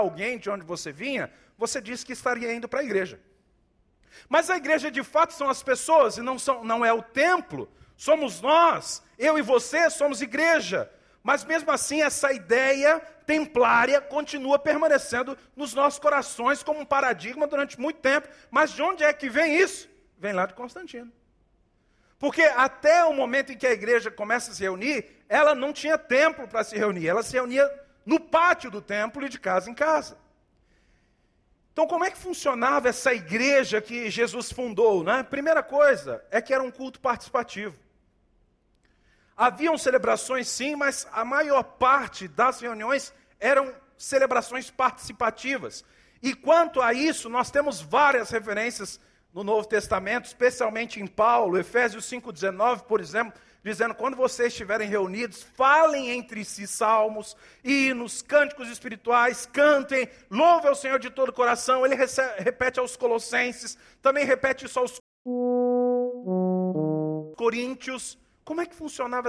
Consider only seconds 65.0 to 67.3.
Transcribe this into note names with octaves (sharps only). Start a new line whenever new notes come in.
B3
F#3
D#3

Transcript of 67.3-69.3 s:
Coríntios. Como é que funcionava